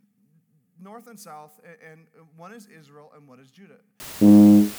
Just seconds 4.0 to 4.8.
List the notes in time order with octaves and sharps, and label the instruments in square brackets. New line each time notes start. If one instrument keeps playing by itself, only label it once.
[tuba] G#2